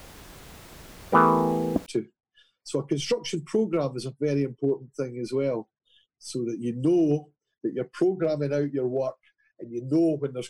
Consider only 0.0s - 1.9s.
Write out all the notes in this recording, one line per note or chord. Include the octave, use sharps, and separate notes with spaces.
E3 A3 B3 G4 A#4